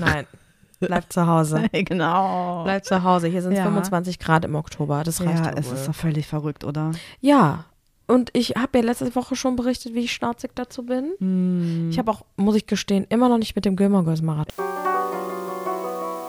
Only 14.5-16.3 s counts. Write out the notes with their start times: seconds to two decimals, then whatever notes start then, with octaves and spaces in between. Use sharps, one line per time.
14.58 F#3 G4
14.76 D4
14.85 F#4
14.94 B3
15.12 F#3 F4
15.29 F4
15.48 F#3
15.65 E4 F#4
15.84 B3
16.01 E4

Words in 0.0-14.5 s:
Nein. Bleib zu Hause. genau. Bleib zu Hause. Hier sind es Ja. 25 Grad im Oktober. Das reicht ja, es wohl. ist doch völlig verrückt, oder? Ja. Und ich habe ja letzte Woche schon berichtet, wie ich schnauzig dazu bin. Hm. Ich habe auch, muss ich gestehen, immer noch nicht mit dem Gilmore Girls Marathon.